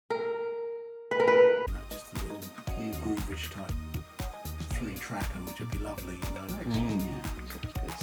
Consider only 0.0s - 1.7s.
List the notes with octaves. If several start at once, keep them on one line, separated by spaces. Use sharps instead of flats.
A#4
B4
A#4
B4